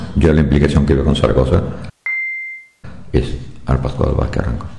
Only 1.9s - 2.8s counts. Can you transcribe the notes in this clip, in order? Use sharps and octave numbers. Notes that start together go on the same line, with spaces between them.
C7